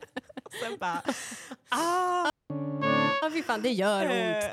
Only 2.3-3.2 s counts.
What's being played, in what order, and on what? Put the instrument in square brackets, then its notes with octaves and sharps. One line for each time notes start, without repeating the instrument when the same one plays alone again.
[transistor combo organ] D3 C#4
[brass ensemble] A2 C4 D4 [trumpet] C#5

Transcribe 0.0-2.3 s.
sen bara, ah!